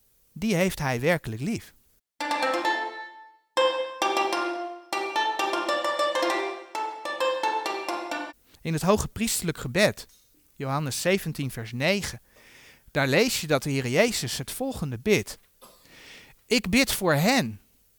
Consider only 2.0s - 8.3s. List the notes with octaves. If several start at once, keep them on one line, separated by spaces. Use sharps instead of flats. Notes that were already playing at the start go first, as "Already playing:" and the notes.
D4
D4
C4
F4
A4
C5
G4
G4
F4
G4
A4
G4
F4
D5
D5
D5
C5
F4
G4
A4
D5
C5
A4
G4
F4
D4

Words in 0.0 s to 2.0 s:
die heeft hij werkelijk lief.